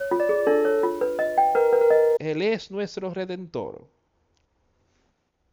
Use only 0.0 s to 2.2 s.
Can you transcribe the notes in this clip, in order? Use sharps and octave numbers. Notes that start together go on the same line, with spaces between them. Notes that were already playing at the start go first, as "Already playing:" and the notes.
Already playing: C#5
F4
D5
G#4
D4 A4
C#5
F4
B4
D#5
G5
A#4 B4
B4
A#4
D#5